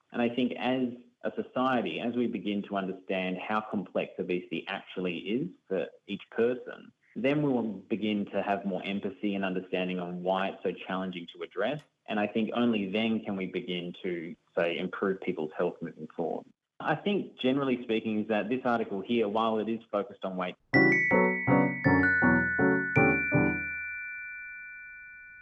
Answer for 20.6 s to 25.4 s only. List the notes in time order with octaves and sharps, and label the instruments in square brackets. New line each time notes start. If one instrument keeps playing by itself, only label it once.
[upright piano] C#3 E3 G3 D4 F#4 [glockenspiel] B6
[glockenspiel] C#7
[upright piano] F#3 B3 F#4 A4 [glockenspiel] B6
[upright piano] C#3 F#3 B3 D4
[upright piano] F#2 D3 F#3 C#4 [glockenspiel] A6
[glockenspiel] F#6
[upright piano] E2 B2 F#3
C#3 F#3 A3 C#4 F#4
[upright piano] E2 D3 A3 C#4 G4 [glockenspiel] D7
[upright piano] E2 D3 G3 D4